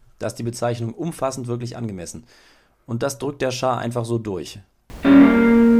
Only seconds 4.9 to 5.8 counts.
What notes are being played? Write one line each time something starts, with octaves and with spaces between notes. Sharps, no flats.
A#2 G3 C#4
A#3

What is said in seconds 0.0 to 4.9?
da ist die Bezeichnung umfassend wirklich angemessen. Und das drückt der Schah einfach so durch.